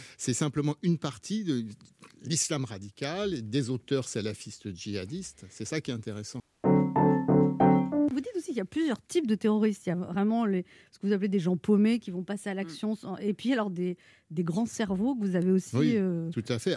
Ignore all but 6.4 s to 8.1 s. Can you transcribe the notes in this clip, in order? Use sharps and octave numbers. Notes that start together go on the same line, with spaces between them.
D3 F#3 A3 C4
D3 F#3 A3 C4 A5
D3 F#3 A3 C4
D3 F#3 A3 C4 G5
D4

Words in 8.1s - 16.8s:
Vous dites aussi qu'il y a plusieurs types de terroristes. Il y a vraiment les, ce que vous appelez des gens paumés qui vont passer à l'action. sans- Et puis alors des, des grands cerveaux que vous avez aussi. Oui. euh, Tout à fait.